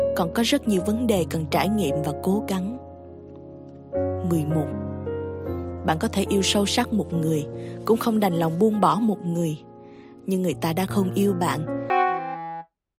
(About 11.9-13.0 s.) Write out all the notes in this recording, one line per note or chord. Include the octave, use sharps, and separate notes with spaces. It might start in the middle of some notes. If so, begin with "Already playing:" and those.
Already playing: C4 F#4
E3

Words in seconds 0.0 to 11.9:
còn có rất nhiều vấn đề cần trải nghiệm và cố gắng. 11. Bạn có thể yêu sâu sắc một người, cũng không đành lòng buông bỏ một người. Nhưng người ta đã không yêu bạn,